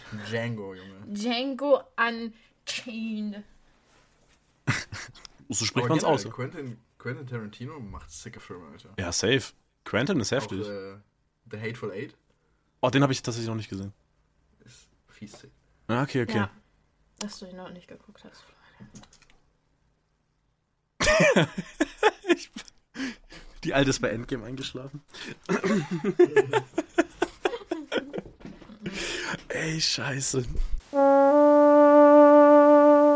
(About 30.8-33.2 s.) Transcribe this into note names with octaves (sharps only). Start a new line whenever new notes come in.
C#4
D4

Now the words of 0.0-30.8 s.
Django, Junge. Django Unchained. So spricht man es aus. Quentin, Quentin Tarantino macht sicke Filme, Alter. Ja, safe. Quentin ist heftig. Auch, äh, The Hateful Eight oh, den habe ich tatsächlich noch nicht gesehen. ist fies sick. Ah, okay, okay. Ja. Dass du ihn noch nicht geguckt hast. Die alte ist bei Endgame eingeschlafen. Ey, scheiße.